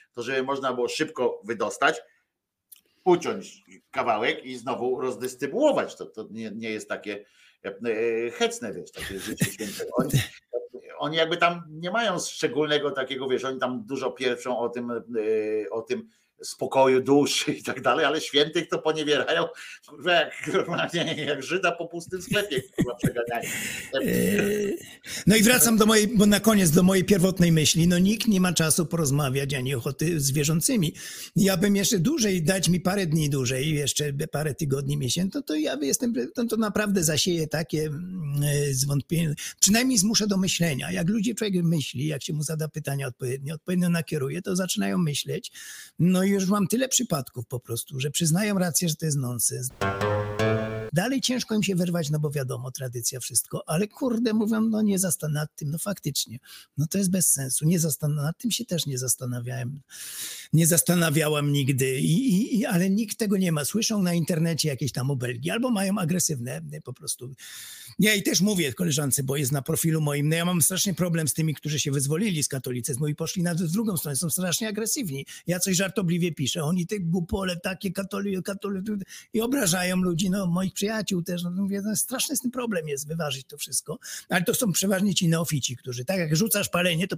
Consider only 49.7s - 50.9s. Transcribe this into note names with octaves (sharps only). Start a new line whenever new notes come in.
G2
G#2
A2